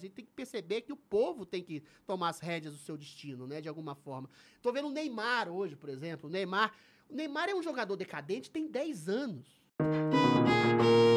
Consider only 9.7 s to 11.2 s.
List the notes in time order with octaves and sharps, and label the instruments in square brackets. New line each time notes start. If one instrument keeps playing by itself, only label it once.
[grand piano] D#3
[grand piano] C#3 [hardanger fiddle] B4
[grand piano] B2
A#2
[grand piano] A#2 [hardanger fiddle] G#4
[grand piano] A#2
[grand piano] A#2 [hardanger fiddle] A#4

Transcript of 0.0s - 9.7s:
A gente tem que perceber que o povo tem que tomar as rédeas do seu destino, né, de alguma forma. Tô vendo o Neymar hoje, por exemplo. O Neymar, o Neymar é um jogador decadente, tem 10 anos.